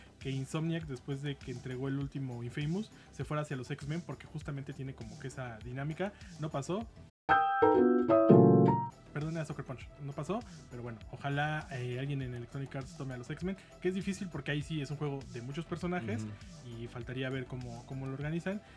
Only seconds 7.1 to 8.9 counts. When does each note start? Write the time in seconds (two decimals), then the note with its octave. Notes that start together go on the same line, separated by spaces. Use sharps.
7.29 G5 D#6 E6 G6
7.62 D#4 A4 B4 G5 A#5
7.74 B3 D4 F4 F#4
8.08 E4 C#5 E5 D#6
8.29 A#2 C#3 E3 F#3 A3 F4
8.68 A#5